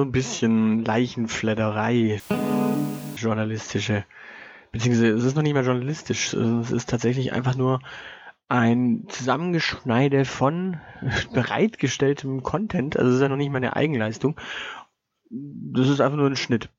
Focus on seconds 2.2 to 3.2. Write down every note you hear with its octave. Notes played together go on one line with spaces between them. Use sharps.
D3 G#3 B3